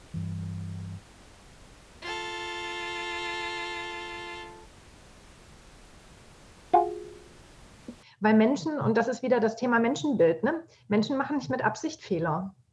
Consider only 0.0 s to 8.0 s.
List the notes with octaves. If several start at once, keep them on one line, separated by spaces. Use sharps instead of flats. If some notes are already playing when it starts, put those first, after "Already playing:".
G2 E3
F4 A4
F4 F#4 G#4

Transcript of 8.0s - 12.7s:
weil Menschen, und das ist wieder das Thema Menschenbild, ne? Menschen machen nicht mit Absicht Fehler.